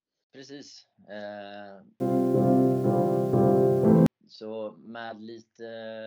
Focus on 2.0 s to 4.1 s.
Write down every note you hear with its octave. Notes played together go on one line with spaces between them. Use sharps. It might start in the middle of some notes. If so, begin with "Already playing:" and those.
Already playing: C3 G3 C4 F4
C3 G3 C4 F4
C3 G3 C4 F4
C3 G3 C4 F4
E3 A3 C4